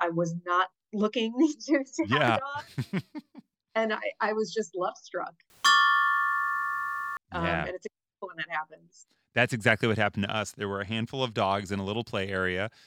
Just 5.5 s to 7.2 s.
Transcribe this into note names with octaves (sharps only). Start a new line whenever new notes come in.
C#6 D6 F6 A6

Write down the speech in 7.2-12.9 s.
Um, Yeah. And it's when that happens. That's exactly what happened to us. There were a handful of dogs in a little play area.